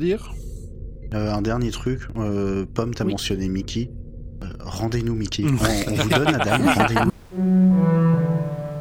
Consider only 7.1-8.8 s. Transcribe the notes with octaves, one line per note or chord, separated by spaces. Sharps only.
F#3
E3
D3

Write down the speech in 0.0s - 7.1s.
dire? Euh, un dernier truc, euh, Pomme, t'as Oui. mentionné Mickey. Euh, rendez-nous Mickey. On, on vous donne la dame, rendez-nous